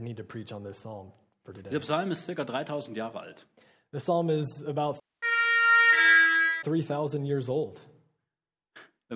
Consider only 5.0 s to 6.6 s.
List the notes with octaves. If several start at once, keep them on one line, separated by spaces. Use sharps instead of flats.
A#4
E4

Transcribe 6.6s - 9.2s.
3,000 years old. Wenn